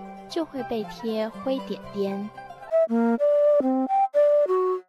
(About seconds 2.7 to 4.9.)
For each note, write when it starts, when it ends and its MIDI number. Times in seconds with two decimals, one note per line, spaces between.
2.72 2.84 76
2.89 3.15 58
3.19 3.60 74
3.62 3.85 60
3.88 4.04 79
4.14 4.44 74
4.48 4.74 66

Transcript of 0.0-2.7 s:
就会被贴灰点点。